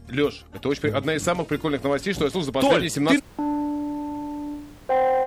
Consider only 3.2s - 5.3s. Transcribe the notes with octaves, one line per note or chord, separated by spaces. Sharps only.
D4
C5 F#5 G5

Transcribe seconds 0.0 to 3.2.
Леш, это очень одна из самых прикольных новостей, что я слушал за последние Толь, 17